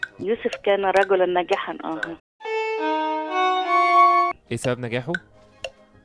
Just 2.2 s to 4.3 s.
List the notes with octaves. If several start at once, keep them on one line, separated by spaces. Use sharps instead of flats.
A4
D#4
F#4 F#5
F4 C#6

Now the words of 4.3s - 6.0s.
إيه سبب نجاحه؟